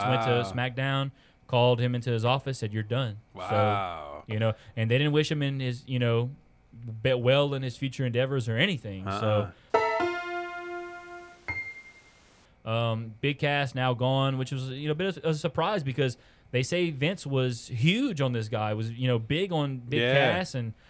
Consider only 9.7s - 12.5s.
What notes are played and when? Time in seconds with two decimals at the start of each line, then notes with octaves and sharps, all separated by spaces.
9.74 A4 E5 A#5
10.00 F4
11.48 C7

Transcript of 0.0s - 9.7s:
went to SmackDown, called him into his office, said, "You're done." Wow. So you know, and they didn't wish him in his you know be- well in his future endeavors or anything. Uh-uh.